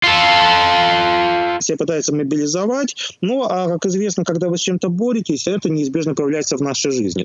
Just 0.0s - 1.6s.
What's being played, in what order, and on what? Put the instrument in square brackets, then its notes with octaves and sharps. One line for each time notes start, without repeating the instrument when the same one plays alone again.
[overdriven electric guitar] F4 A4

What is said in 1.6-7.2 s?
себя пытается мобилизовать. Ну, а, как известно, когда вы с чем-то боретесь, это неизбежно появляется в нашей жизни.